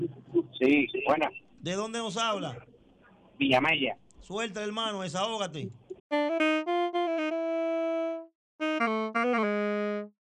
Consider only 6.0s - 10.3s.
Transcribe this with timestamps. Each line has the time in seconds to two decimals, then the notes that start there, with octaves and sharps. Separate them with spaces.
6.12 D4
6.29 E4
6.40 D#4
6.67 F4
6.94 F4
7.07 E4
7.18 D#4
7.31 E4
8.61 D#4
8.80 A#3
8.87 A3
9.15 A#3
9.24 B3
9.34 A#3
9.38 A3
9.43 G#3